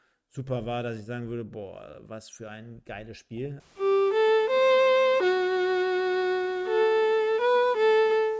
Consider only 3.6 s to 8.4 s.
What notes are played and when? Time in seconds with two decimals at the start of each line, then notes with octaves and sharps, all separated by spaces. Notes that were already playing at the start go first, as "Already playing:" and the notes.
3.78 G4
4.14 A4
4.50 C5
5.23 F#4
6.68 A4
7.41 B4
7.77 A4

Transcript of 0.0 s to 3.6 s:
super war, dass ich sagen würde, boah, was für ein geiles Spiel.